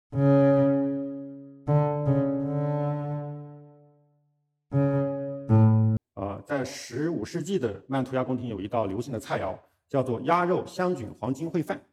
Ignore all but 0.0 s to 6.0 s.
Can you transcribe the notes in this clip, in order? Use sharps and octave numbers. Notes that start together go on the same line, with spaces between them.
C#3
D3
C#3
D3
C#3
A2